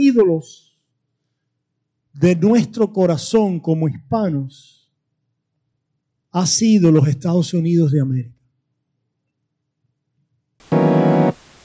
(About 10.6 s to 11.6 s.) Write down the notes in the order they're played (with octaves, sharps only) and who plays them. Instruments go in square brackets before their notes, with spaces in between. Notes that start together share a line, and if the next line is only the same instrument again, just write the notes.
[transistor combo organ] D#3 E3 F#3 A#3 B3 C#4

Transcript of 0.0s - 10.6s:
ídolos de nuestro corazón como hispanos ha sido los Estados Unidos de América.